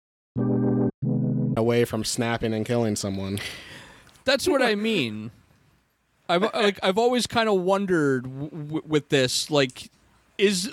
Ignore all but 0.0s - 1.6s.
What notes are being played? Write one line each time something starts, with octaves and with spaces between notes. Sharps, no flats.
B2 G#3 B3 D4 G4
C3 D#3 G#3 B3